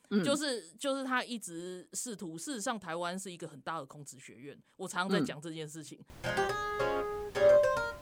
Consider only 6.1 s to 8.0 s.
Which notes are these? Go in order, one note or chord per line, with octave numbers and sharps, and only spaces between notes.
F3 G#3 D#4 G#4
G4
G#4
F3 G#3 C#4
A#2 G3 C#4 G#4
C5
C5
A#4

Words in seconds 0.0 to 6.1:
就是就是他一直试图，事实上台湾是一个很大的孔子学院，我常常在讲这件事情。